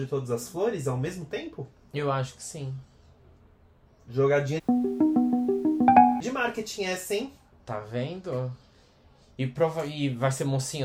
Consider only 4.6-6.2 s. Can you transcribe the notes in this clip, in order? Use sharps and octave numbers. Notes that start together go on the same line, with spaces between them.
B3
G4
D#4
B3
B3
G4
D#4
B3
G5
B3 F#5 G#5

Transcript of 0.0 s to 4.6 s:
de Todas as Flores ao mesmo tempo? Eu acho que sim. Jogadinha